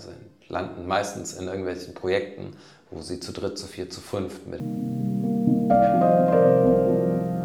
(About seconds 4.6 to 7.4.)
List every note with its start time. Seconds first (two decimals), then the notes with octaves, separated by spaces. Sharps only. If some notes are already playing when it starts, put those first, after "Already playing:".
Already playing: C3 D#3 G3 A#3
4.76 C3
5.00 G3
5.24 A#3
5.47 D#3
5.70 C2 D5 F5
5.93 F3
6.01 C5 D#5
6.17 C4
6.28 C5
6.32 A#4 D5
6.40 C3
6.64 C2
6.87 F3
7.10 C4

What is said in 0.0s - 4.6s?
sind, landen meistens in irgendwelchen Projekten, wo sie zu dritt, zu vier, zu fünf mit